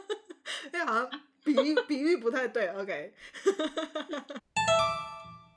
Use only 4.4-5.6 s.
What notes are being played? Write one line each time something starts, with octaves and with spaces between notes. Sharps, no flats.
A5
E5
D6